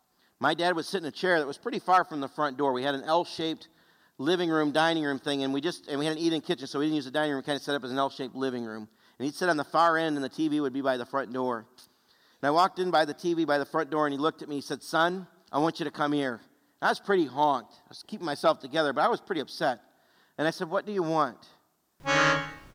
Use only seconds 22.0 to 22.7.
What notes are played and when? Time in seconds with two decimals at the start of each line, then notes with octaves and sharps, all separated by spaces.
22.04 D3
22.06 C#4
22.09 D#3